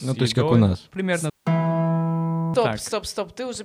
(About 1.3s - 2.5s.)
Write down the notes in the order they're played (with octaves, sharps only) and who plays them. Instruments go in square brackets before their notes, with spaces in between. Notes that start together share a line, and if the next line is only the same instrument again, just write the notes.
[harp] E3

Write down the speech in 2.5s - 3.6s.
стоп, так. стоп, стоп. Ты уже